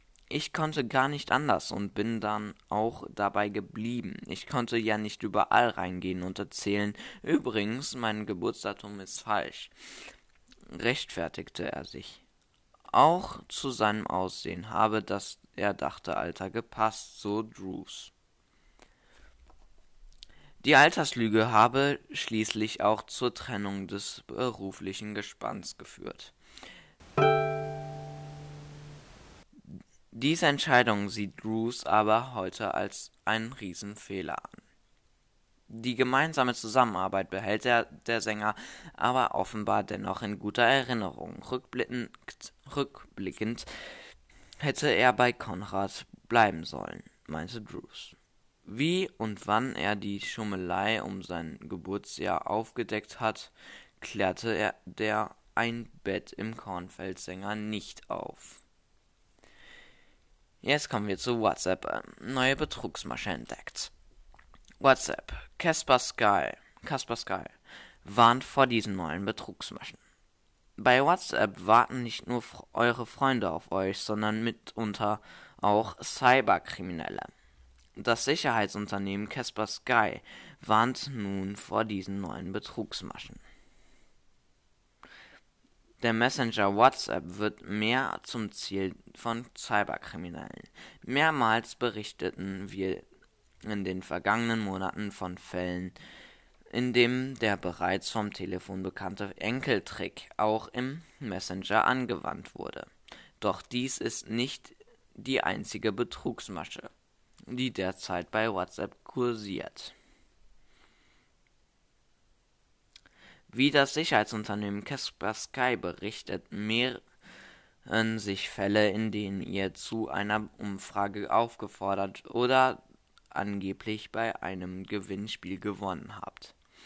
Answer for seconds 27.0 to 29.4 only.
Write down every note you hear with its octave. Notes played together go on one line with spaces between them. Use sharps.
D3 G4 A4 E5 G5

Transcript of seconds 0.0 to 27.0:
Ich konnte gar nicht anders und bin dann auch dabei geblieben. Ich konnte ja nicht überall reingehen und erzählen, übrigens, mein Geburtsdatum ist falsch. Rechtfertigte er sich. Auch zu seinem Aussehen habe das erdachte Alter gepasst, so Drews. Die Alterslüge habe schließlich auch zur Trennung des beruflichen Gespanns geführt.